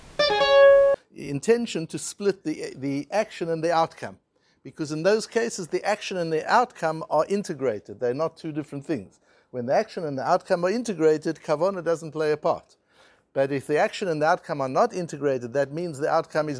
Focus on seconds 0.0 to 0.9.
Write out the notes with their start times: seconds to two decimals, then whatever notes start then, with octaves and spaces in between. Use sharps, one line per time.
0.19 D5
0.30 G#4
0.40 C#5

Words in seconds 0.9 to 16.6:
intention to split the, the action and the outcome. Because in those cases, the action and the outcome are integrated. They're not two different things. When the action and the outcome are integrated, kavana doesn't play a part. But if the action and the outcome are not integrated, that means the outcome is